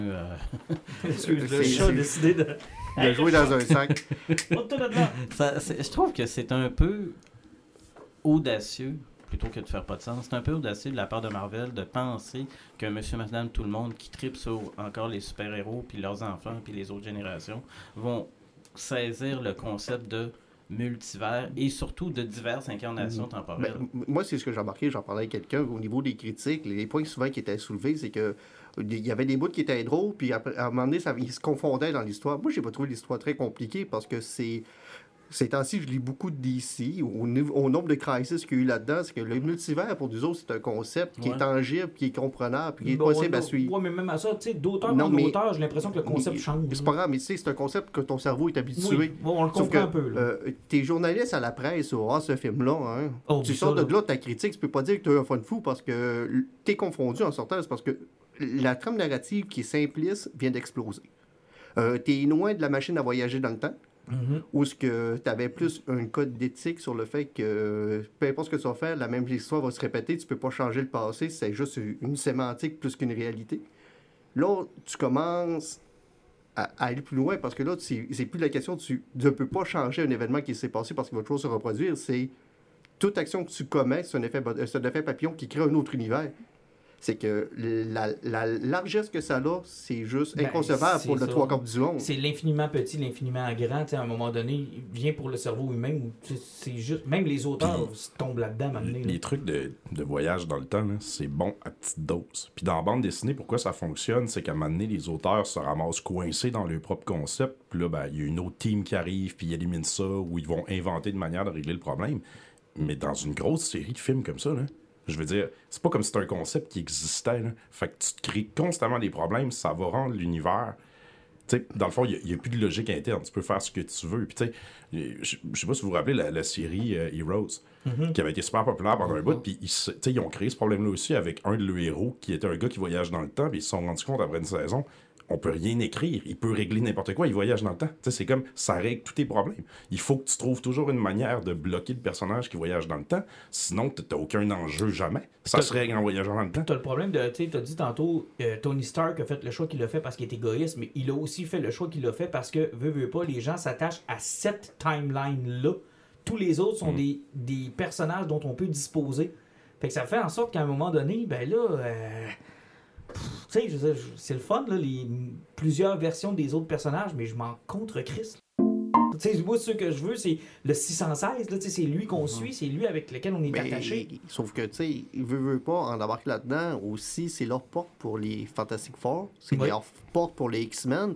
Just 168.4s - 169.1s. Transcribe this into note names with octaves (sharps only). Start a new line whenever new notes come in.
A3 C4 F4 A4
A#3 D#4 A#5 C6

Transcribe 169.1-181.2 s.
là. Tu sais, moi, ce que je veux, c'est le 616, là, c'est lui qu'on suit, c'est lui avec lequel on est Mais, attaché. sauf que, tu sais, ils veulent, veulent pas en embarquer là-dedans. Aussi, c'est leur porte pour les Fantastic Four. C'est Oui. leur porte pour les X-Men.